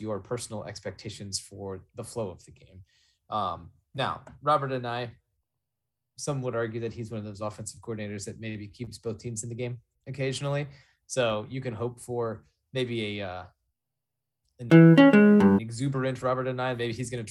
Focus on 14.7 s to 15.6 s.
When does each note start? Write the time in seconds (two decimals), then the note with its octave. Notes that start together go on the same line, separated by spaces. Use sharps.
14.71 E3
14.98 C#4
15.13 G#3
15.40 G2